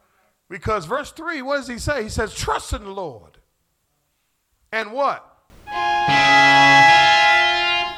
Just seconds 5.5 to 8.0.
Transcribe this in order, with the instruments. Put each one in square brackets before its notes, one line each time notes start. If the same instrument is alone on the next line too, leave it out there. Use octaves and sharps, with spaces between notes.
[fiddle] F4 [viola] G#5
[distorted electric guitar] C#3 [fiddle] E5
[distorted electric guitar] F4